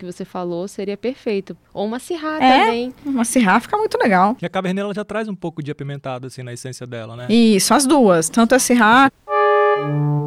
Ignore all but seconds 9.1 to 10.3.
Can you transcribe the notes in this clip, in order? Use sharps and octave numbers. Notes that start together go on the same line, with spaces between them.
G#4 D5
D3